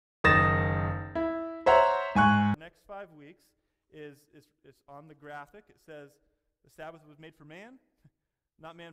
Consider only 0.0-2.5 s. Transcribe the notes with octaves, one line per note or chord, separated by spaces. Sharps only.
F#1 D#3 D#6 A6 A#6 E7
E4
C5 C#5 E5 F#5 A#5
G#2 G#5 C#6 F#6